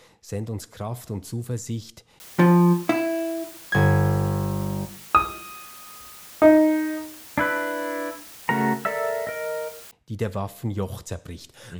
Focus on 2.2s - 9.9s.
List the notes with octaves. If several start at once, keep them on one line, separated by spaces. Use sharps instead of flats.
F3
E4
G1 G#6
D#6
D#4
D4 E4 B4
C#3 A3 F#4 A#4 A#5
A4 A#4 D5 E5 E6
A#4 D#5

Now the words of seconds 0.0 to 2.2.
send uns Kraft und Zuversicht,